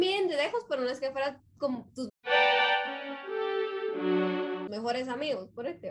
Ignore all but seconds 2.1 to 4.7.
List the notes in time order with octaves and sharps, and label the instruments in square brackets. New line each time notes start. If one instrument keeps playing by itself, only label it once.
[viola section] B4 D5 F#5 G5 A5 A#5
C#4
G4 A4
F#3 D4 F#4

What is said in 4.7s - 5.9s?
mejores amigos, por este